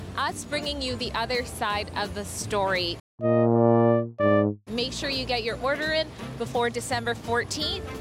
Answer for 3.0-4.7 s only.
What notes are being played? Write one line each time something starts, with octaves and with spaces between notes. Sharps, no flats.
A#2 D#5
D5
G#2 D5